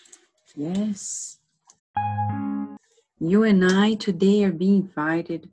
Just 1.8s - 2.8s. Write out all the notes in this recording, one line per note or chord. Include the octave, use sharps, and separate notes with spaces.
G#2 G#5
G#3 C#4